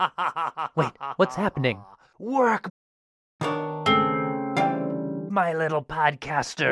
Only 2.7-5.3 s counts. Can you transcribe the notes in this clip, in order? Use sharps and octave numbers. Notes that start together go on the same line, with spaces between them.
B2 D#3 D4 A#4 C#5
C#3 A3 C4
D3 E3 G3 F5 G5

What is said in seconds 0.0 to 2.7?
Wait, what's happening? Work,